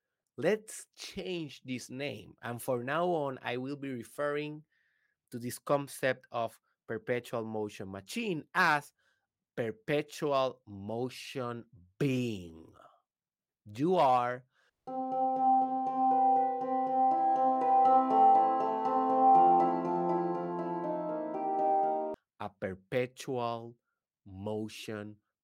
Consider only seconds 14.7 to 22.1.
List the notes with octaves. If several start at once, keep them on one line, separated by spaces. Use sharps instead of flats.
C4
C4
C4
C4
C4
B4
B4
C4
C4
E4
C4
B4
C4
A3
E4
A3
C4
C4
F3
E4
F3
E4
F3
E4
D#4
A#3
G4
D#4
A#3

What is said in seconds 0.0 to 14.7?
Let's change this name. And for now on, I will be referring to this concept of perpetual motion machine as perpetual motion being. You are